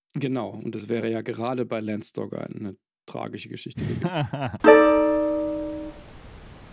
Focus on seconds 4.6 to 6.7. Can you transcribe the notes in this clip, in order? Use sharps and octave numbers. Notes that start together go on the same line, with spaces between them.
D#4 A4 D5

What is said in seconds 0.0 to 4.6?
Genau, und das wäre ja gerade bei Landstalker eine tragische Geschichte gewesen.